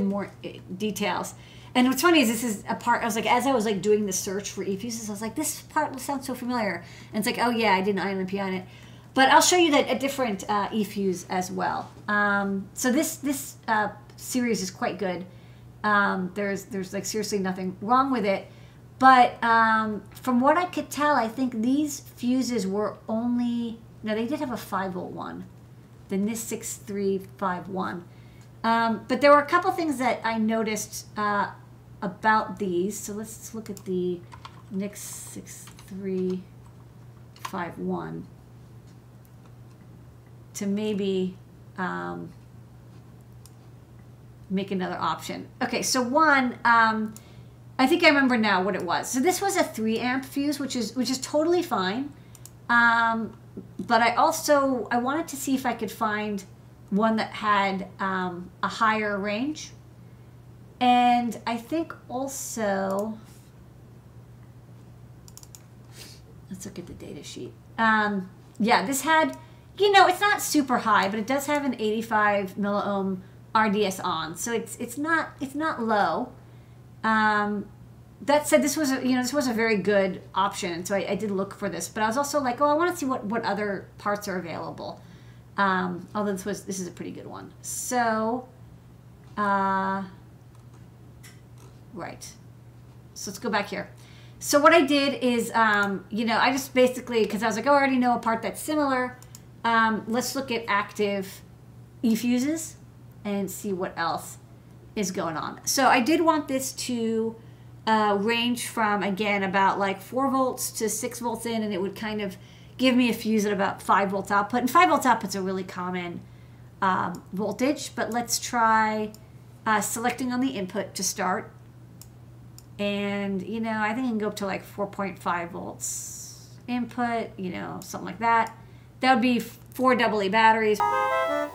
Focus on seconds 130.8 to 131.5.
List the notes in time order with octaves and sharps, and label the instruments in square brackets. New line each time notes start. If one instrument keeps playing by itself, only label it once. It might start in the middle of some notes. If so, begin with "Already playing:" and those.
Already playing: [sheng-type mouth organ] G#4 [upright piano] G#5 A#5 B5
[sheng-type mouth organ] C5
E5
D4